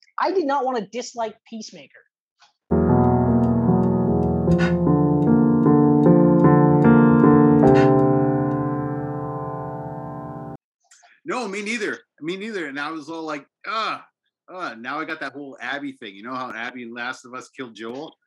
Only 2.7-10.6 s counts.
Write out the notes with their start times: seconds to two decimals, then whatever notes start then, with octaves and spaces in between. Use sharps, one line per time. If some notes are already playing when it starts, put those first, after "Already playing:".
Already playing: E2 F#3 A#3
2.89 B2
3.28 A#3
3.68 F#3
4.07 E2
4.47 F3
4.87 D3
5.27 A#3
5.66 D3
6.06 F3
6.44 D3
6.84 A#3
7.24 D3
7.63 C3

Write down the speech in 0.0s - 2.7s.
i did not want to dislike peacemaker